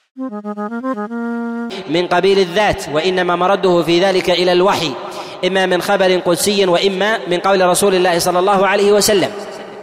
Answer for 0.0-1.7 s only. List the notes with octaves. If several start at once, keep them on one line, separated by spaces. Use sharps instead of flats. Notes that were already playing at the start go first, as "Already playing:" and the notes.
C4
G#3
G#3
G#3
A#3
C4
G#3
A#3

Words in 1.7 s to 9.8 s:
من قبيل الذات وإنما مرده في ذلك إلى الوحي إما من خبر قدسي وإما من قول رسول الله صلى الله عليه وسلم.